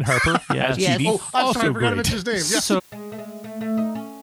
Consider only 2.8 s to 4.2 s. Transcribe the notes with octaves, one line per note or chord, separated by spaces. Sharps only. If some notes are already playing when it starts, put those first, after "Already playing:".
G#3
A3
G#3
A3
A3
D#4
C#4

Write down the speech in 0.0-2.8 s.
Harper Yes. as Yes. TV, Oh, I'm also sorry, I forgot to mention his name. Yes, So